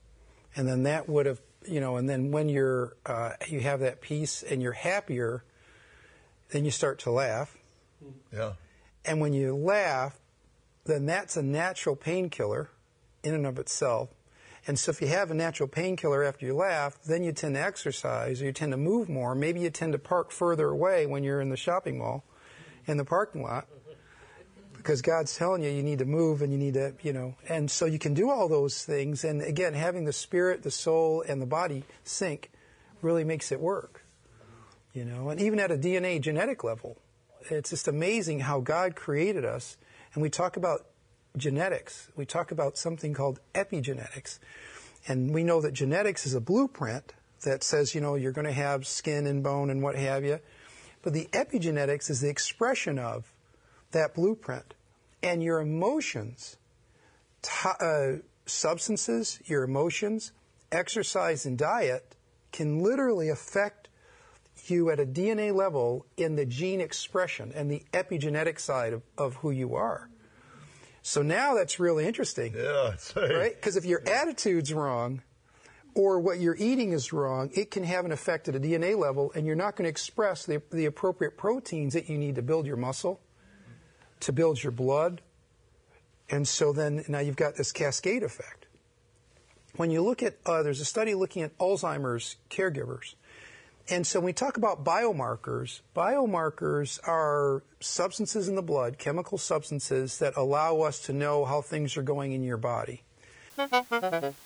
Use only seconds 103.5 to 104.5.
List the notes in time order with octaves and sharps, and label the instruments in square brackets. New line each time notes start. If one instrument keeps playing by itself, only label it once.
[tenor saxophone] C#4
B3
A#3
F#3
E3
C#3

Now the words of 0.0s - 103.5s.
And then that would have, you know, and then when you're, uh, you have that peace and you're happier, then you start to laugh. Yeah. And when you laugh, then that's a natural painkiller in and of itself. And so if you have a natural painkiller after you laugh, then you tend to exercise or you tend to move more. Maybe you tend to park further away when you're in the shopping mall, in the parking lot, because God's telling you you need to move and you need to, you know, and so you can do all those things. And again, having the spirit, the soul, and the body sync really makes it work, you know, and even at a DNA genetic level, it's just amazing how God created us. And we talk about genetics. We talk about something called epigenetics. And we know that genetics is a blueprint that says, you know, you're going to have skin and bone and what have you. But the epigenetics is the expression of that blueprint. And your emotions, t- uh, substances, your emotions, exercise, and diet can literally affect you at a DNA level in the gene expression and the epigenetic side of, of who you are. So now that's really interesting. Yeah, right. Because if your attitude's wrong, or what you're eating is wrong, it can have an effect at a DNA level, and you're not going to express the, the appropriate proteins that you need to build your muscle, to build your blood. And so then now you've got this cascade effect. When you look at, uh, there's a study looking at Alzheimer's caregivers, And so when we talk about biomarkers, biomarkers are substances in the blood, chemical substances that allow us to know how things are going in your body.